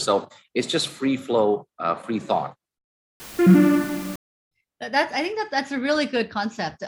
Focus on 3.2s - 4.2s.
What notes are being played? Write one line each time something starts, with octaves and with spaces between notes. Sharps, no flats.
F4
F#3
D4